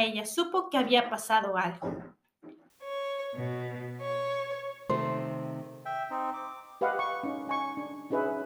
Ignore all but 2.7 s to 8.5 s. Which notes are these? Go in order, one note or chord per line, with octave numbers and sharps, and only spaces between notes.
C#5
B2
C#5
C3 D#3 A3 C5
E5 G5
C4 D#4
D6
G4 B4 D#5 F5 F#5
C#6
C#4 D#4
D#4 G#5 C#6
D4
C#4 D#4 G#4 B4 C#5 E5